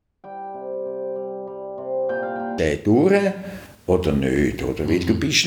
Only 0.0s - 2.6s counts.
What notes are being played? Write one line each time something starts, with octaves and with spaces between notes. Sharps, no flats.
G3 G5
C3
C3
G3
G3
C3
A#2 G5
F5
A#2 G5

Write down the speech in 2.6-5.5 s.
du durch oder nicht. Oder? Weil du bist